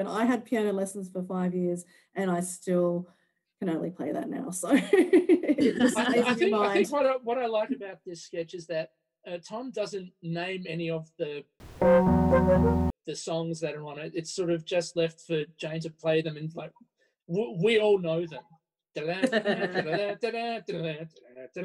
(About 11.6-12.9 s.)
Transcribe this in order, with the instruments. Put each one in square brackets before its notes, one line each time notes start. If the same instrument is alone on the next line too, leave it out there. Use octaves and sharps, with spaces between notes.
[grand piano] F#3 [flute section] C5
[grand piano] E2
[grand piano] F#3 [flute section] C5
[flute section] C#5
[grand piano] E2
[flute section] A#4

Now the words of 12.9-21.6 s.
the songs that are on it. It's sort of just left for Jane to play them, and like w- we all know them. it's